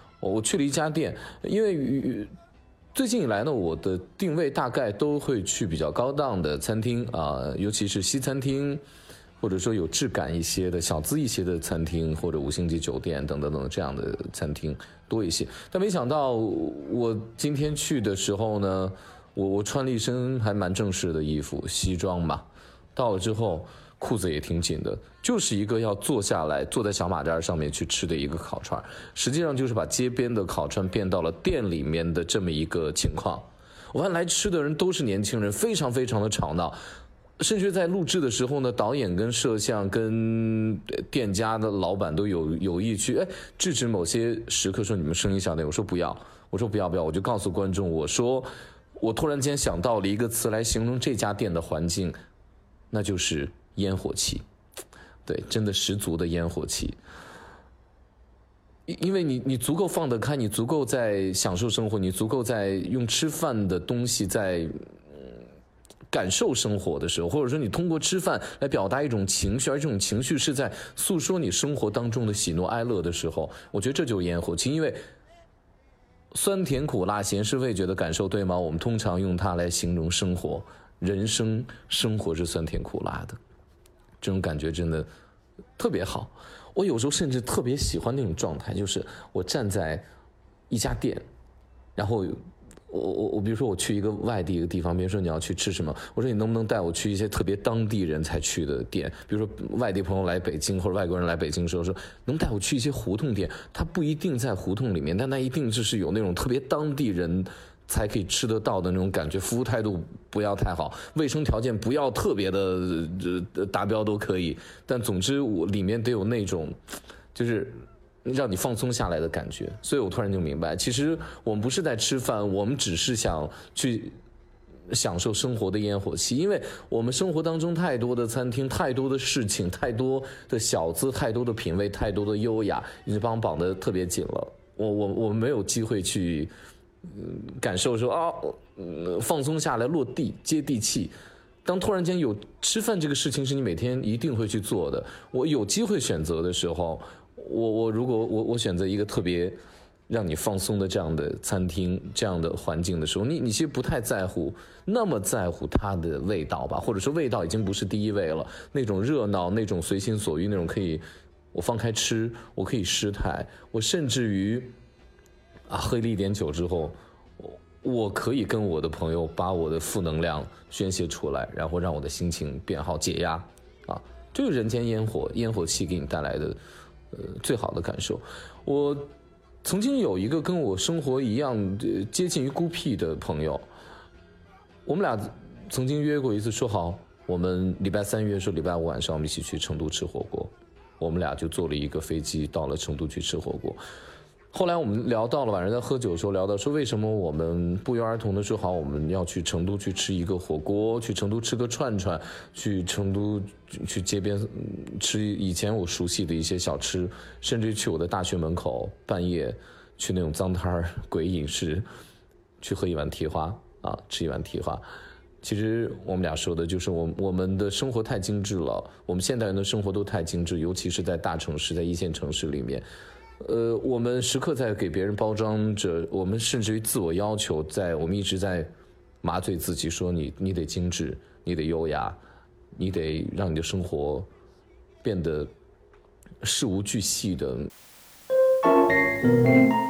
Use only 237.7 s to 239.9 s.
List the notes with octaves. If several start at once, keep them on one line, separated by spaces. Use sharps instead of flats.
C5
C#4 F4 A#4 E5 A5 C#6
G#1 C#5 A#6 C7
G#1 B2 B3 A#4
A3 C4 C7
A#5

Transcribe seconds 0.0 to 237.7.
我我去了一家店，因为最近以来呢，我的定位大概都会去比较高档的餐厅啊，尤其是西餐厅，或者说有质感一些的小资一些的餐厅，或者五星级酒店等等等这样的餐厅多一些。但没想到我今天去的时候呢。我我穿了一身还蛮正式的衣服，西装嘛。到了之后，裤子也挺紧的，就是一个要坐下来坐在小马扎上面去吃的一个烤串，实际上就是把街边的烤串变到了店里面的这么一个情况。我看来吃的人都是年轻人，非常非常的吵闹，甚至在录制的时候呢，导演跟摄像跟店家的老板都有有意去哎制止某些时刻说你们声音小点，我说不要，我说不要不要，我就告诉观众我说。我突然间想到了一个词来形容这家店的环境，那就是烟火气。对，真的十足的烟火气。因因为你你足够放得开，你足够在享受生活，你足够在用吃饭的东西在感受生活的时候，或者说你通过吃饭来表达一种情绪，而这种情绪是在诉说你生活当中的喜怒哀乐的时候，我觉得这就是烟火气，因为。酸甜苦辣咸是味觉的感受，对吗？我们通常用它来形容生活，人生生活是酸甜苦辣的，这种感觉真的特别好。我有时候甚至特别喜欢那种状态，就是我站在一家店，然后。我我我，比如说我去一个外地一个地方，比如说你要去吃什么，我说你能不能带我去一些特别当地人才去的店？比如说外地朋友来北京或者外国人来北京的时候，说能带我去一些胡同店，它不一定在胡同里面，但它一定就是有那种特别当地人才可以吃得到的那种感觉，服务态度不要太好，卫生条件不要特别的呃达标都可以，但总之我里面得有那种就是。让你放松下来的感觉，所以我突然就明白，其实我们不是在吃饭，我们只是想去享受生活的烟火气。因为我们生活当中太多的餐厅，太多的事情，太多的小资，太多的品味，太多的优雅，已经把我绑得特别紧了。我我我们没有机会去感受说啊，放松下来，落地接地气。当突然间有吃饭这个事情是你每天一定会去做的，我有机会选择的时候。我我如果我我选择一个特别让你放松的这样的餐厅这样的环境的时候，你你其实不太在乎那么在乎它的味道吧，或者说味道已经不是第一位了。那种热闹，那种随心所欲，那种可以我放开吃，我可以失态，我甚至于啊喝了一点酒之后，我我可以跟我的朋友把我的负能量宣泄出来，然后让我的心情变好解压啊，就是人间烟火，烟火气给你带来的。呃，最好的感受，我曾经有一个跟我生活一样接近于孤僻的朋友，我们俩曾经约过一次，说好我们礼拜三约，说礼拜五晚上我们一起去成都吃火锅，我们俩就坐了一个飞机到了成都去吃火锅。后来我们聊到了晚上在喝酒的时候聊到说，为什么我们不约而同的说好我们要去成都去吃一个火锅，去成都吃个串串，去成都去街边吃以前我熟悉的一些小吃，甚至去我的大学门口半夜去那种脏摊儿、鬼饮食，去喝一碗蹄花啊，吃一碗蹄花。其实我们俩说的就是我我们的生活太精致了，我们现代人的生活都太精致，尤其是在大城市，在一线城市里面。呃，我们时刻在给别人包装着，我们甚至于自我要求，在我们一直在麻醉自己，说你你得精致，你得优雅，你得让你的生活变得事无巨细的，